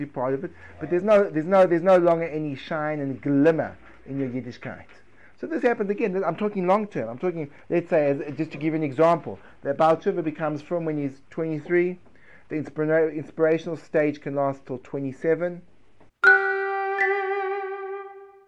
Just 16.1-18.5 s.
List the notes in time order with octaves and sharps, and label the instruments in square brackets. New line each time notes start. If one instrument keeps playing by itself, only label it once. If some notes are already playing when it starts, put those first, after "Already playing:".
[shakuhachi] G4 [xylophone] F6 F#6
[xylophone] A6 B6